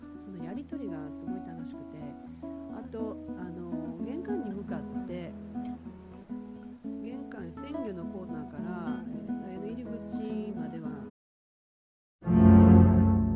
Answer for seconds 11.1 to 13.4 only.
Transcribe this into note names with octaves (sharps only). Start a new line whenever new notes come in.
F#1 C2 F#2 F3 F#3 A3